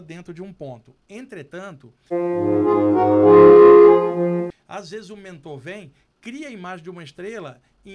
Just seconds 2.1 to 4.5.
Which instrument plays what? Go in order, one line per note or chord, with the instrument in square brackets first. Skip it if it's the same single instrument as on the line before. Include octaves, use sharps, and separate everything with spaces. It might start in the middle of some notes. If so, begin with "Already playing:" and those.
Already playing: [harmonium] F3
G#2
G#2 F4 G#4
G#2 F#4 A#4
F#4
F3 F4 G#4
F3
F3
F3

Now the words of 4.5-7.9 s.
às vezes o mentor vem, cria a imagem de uma estrela e